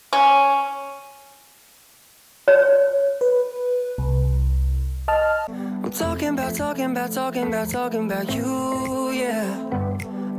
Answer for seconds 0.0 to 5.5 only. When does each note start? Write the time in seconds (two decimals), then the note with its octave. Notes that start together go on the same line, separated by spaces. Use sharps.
0.13 C#4
2.48 C#5
3.21 B4
3.98 C2
5.08 D#5 A5 F6